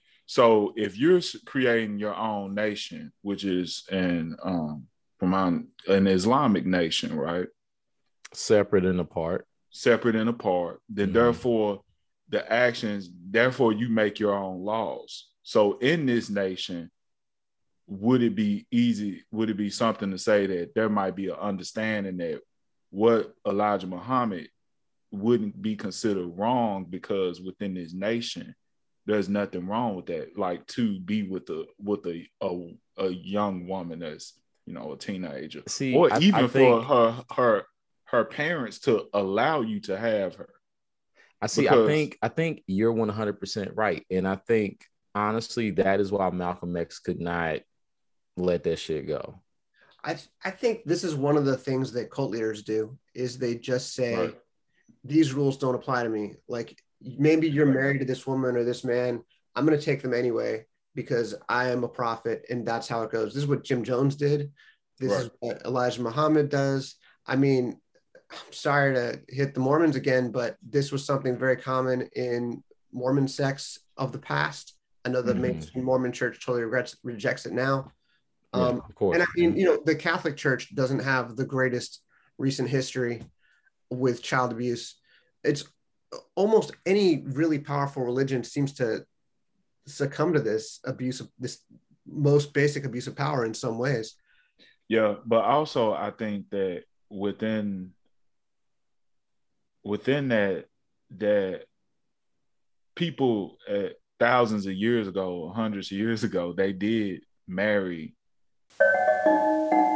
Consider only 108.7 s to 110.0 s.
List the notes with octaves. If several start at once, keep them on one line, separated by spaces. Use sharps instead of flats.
C#5 D#5
F#5
D#5
D#4 D#5
D#4 F#5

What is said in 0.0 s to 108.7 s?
So if you're creating your own nation, which is an um from an, an Islamic nation, right? separate and apart Separate and apart, then Mhm. therefore the actions, therefore you make your own laws. So in this nation, would it be easy? Would it be something to say that there might be an understanding that what Elijah Muhammad wouldn't be considered wrong because within this nation, there's nothing wrong with that. Like to be with a with a a, a young woman that's you know a teenager, see or I- even I for think- her her her parents to allow you to have her. I see. I think I think you're 100 percent right, and I think honestly that is why Malcolm X could not let that shit go. I I think this is one of the things that cult leaders do is they just say Right. these rules don't apply to me. Like maybe you're married to this woman or this man, I'm going to take them anyway because I am a prophet and that's how it goes. This is what Jim Jones did. This is what Elijah Muhammad does. I mean, I'm sorry to hit the Mormons again, but this was something very common in Mormon sects of the past. I know the Mhm. mainstream Mormon church totally regrets, rejects it now. Yeah, Um, of course. and I mean, you know, the Catholic Church doesn't have the greatest recent history with child abuse. It's almost any really powerful religion seems to succumb to this abuse of this most basic abuse of power in some ways. Yeah, but also I think that within within that that people at thousands of years ago, hundreds of years ago, they did marry.